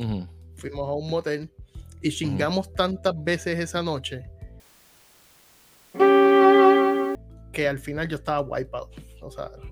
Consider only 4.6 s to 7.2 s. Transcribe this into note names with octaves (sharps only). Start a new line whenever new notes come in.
C#4 G4